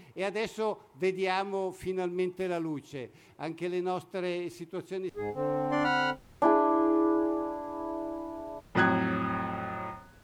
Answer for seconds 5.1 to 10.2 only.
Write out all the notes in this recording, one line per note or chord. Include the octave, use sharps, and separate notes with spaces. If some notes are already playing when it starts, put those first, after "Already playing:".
G#2 G#4
D3 C4
D4 D5 C6
F#5 B5 F6
D4 E4 G#4
F2 A2 F#3 F#6 G#6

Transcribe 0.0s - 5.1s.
e adesso vediamo finalmente la luce. Anche le nostre situazioni